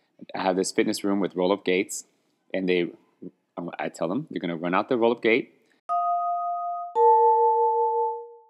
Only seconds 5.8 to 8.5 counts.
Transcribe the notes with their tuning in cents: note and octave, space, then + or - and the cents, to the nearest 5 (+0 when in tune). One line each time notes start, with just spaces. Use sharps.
F5 +0 D#6 +0
A#4 +0 A5 -5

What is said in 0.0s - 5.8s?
I have this fitness room with roll up gates. And they, I tell them, you're going to run out the roll up gate,